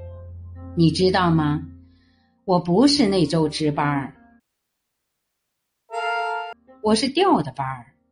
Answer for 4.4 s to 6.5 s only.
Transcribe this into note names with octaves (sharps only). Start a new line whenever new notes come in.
A4 A#4 F5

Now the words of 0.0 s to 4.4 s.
你知道吗？我不是那周值班，